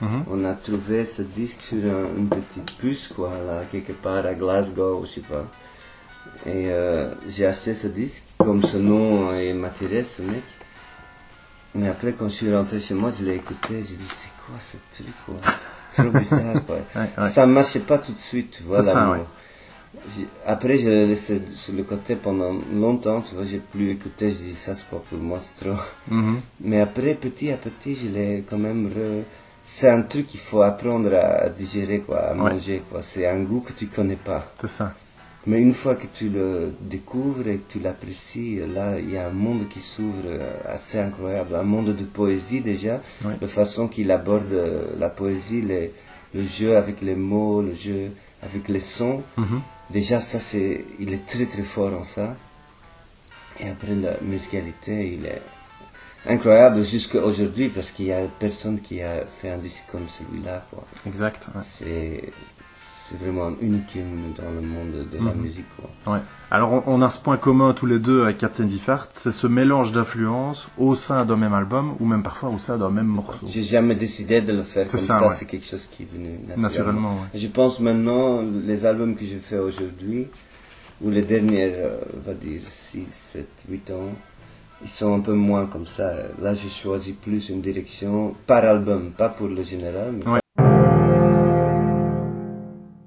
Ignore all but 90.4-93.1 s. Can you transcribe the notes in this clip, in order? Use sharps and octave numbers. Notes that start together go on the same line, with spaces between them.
D#1 F3 G#3